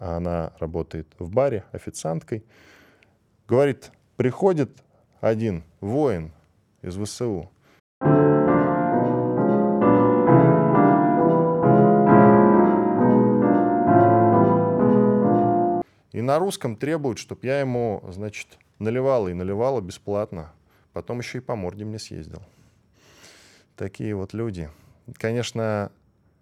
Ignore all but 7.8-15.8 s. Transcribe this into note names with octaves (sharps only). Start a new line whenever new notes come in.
D3 F#3 A3 C4
F3 A#3 D4 F4
B2 F#3 B3 D#4
F3 G#3 C#4
A#2 F#3 B3 D4
C#3 E3 A3
D#3 G3 A#3 D4 F4
E3 G3 B3
C#3 E3 G#3 C#4 F4
A#2 F3 G#3 C#4 E4
F#3 A#3 D#4
B2 G#3 B3 D#4
F#3 A#3 D4 F4
A2 F3 A3 C#4 F4
E3 G3 B3
B2 G#3 B3
A#2 F3 A#3 D4 F4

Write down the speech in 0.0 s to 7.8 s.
она работает в баре официанткой. Говорит, приходит один воин из ВСУ